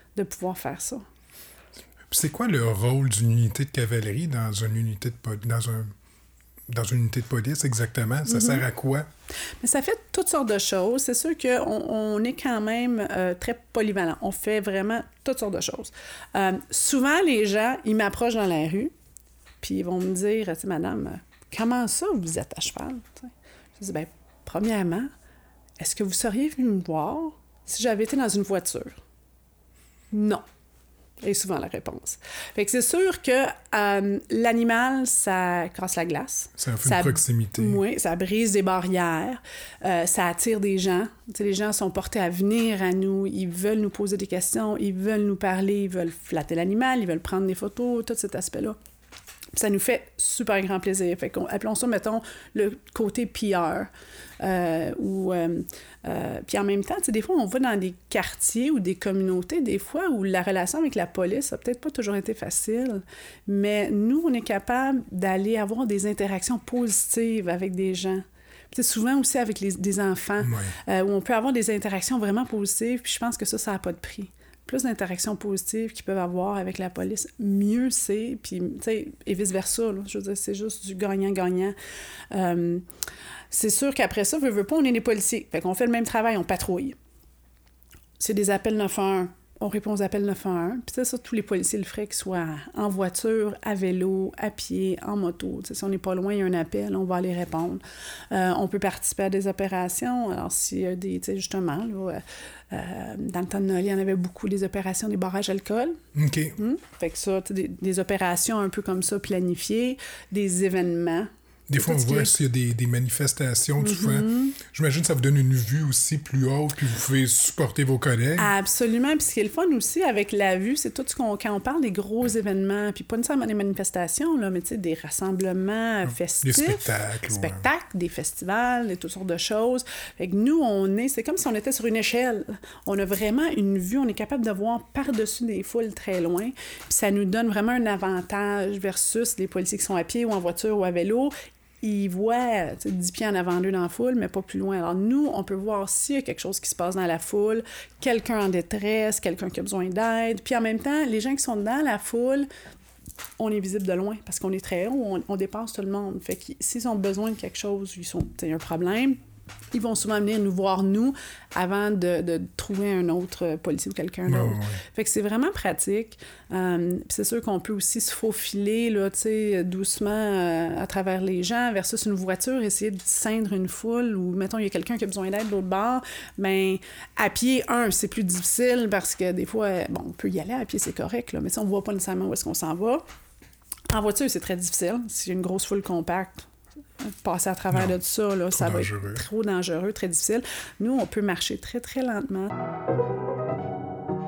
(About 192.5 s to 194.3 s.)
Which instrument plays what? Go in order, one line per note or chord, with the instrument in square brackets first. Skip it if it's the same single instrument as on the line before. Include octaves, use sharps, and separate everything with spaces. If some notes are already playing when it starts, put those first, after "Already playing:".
Already playing: [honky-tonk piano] E2 B2 F#3 E5
F#5
F#5
C2 B2 G3 C5
B4
G4
A4
C5
D#5
G1 F#2 D#3 G3 E5
F#5
D#3 F#3